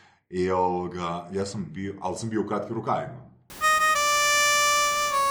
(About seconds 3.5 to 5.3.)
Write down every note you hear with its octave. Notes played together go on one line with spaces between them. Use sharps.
D#5
D#5
D5
C#5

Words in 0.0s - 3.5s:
I ovoga, ja sam bio, ali sam bio u kratkim rukavima